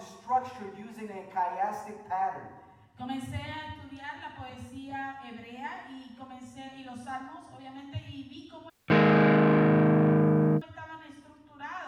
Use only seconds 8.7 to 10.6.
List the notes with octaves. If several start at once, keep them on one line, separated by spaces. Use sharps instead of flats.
D#3 G#3 A#3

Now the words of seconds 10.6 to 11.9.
estaban estructurados